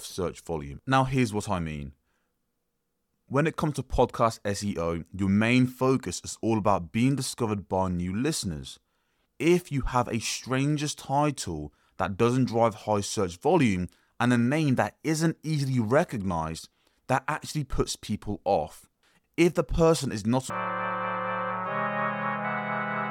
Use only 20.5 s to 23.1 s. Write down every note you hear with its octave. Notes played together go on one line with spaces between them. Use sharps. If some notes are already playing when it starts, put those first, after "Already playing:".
Already playing: A2 F#3 C5 D5
C3 E3 G#3 C#5 D#5
E5 F#5